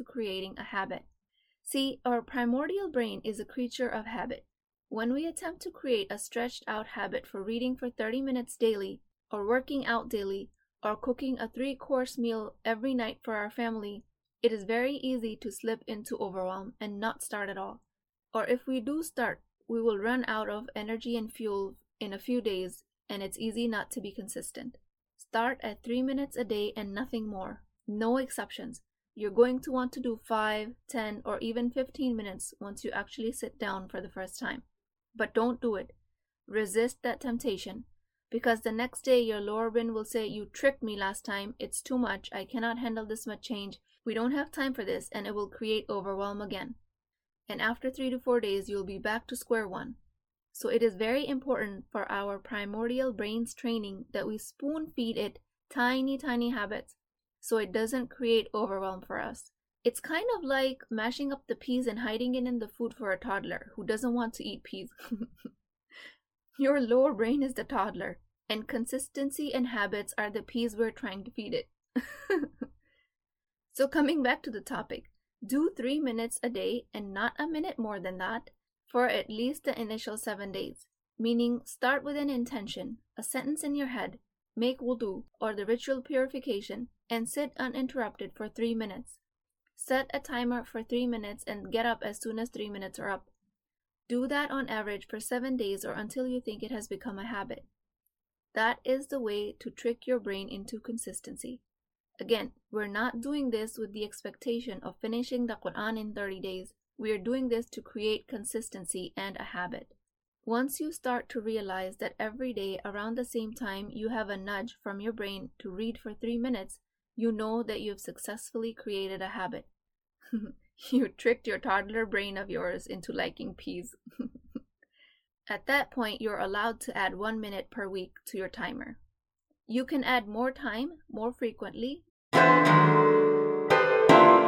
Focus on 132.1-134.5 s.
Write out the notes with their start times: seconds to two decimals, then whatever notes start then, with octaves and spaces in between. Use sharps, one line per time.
132.33 D3 E3 B3 F4 B4 C5
132.65 D3 D#3 F#3 G#3
133.70 G4 A4 B4 C5 D#5
134.09 A#3 D4 E4 F4 G4 B4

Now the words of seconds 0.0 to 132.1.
creating a habit. See, our primordial brain is a creature of habit. When we attempt to create a stretched out habit for reading for 30 minutes daily, or working out daily, or cooking a three course meal every night for our family, it is very easy to slip into overwhelm and not start at all. Or if we do start, we will run out of energy and fuel in a few days, and it's easy not to be consistent. Start at 3 minutes a day and nothing more. No exceptions. You're going to want to do 5, 10, or even 15 minutes once you actually sit down for the first time. But don't do it. Resist that temptation because the next day your lower brain will say, You tricked me last time, it's too much, I cannot handle this much change, we don't have time for this, and it will create overwhelm again. And after three to four days, you'll be back to square one. So it is very important for our primordial brain's training that we spoon feed it tiny, tiny habits so it doesn't create overwhelm for us. It's kind of like mashing up the peas and hiding it in the food for a toddler who doesn't want to eat peas. Your lower brain is the toddler, and consistency and habits are the peas we're trying to feed it. so, coming back to the topic, do three minutes a day and not a minute more than that for at least the initial seven days. Meaning, start with an intention, a sentence in your head, make wudu or the ritual purification, and sit uninterrupted for three minutes. Set a timer for three minutes and get up as soon as three minutes are up. Do that on average for seven days or until you think it has become a habit. That is the way to trick your brain into consistency. Again, we're not doing this with the expectation of finishing the Quran in 30 days. We are doing this to create consistency and a habit. Once you start to realize that every day around the same time you have a nudge from your brain to read for three minutes, you know that you've successfully created a habit. you tricked your toddler brain of yours into liking peas. At that point, you're allowed to add one minute per week to your timer. You can add more time more frequently,